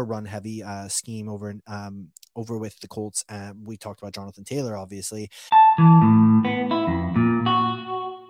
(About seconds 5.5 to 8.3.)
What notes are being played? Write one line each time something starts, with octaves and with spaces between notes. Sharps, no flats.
A5
E3
A2
B3
E4
F2
A#2
F#4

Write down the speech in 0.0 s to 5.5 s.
run heavy uh, scheme over um over with the Colts. Um, we talked about Jonathan Taylor, obviously,